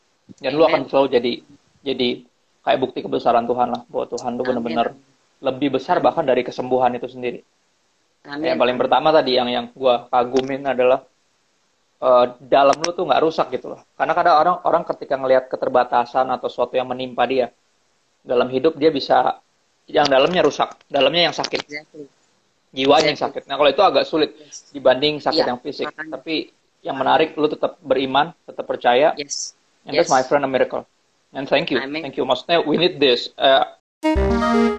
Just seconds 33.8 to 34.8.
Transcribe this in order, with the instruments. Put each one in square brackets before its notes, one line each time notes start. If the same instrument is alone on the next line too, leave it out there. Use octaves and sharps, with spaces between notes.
[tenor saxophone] D#4
[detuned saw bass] C2 [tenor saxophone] G3
[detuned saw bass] A#3
[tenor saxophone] D#5
G#4